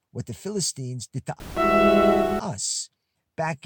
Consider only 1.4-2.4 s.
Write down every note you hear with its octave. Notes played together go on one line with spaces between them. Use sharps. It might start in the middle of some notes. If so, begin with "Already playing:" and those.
E3 G3 G#3 F#4 E5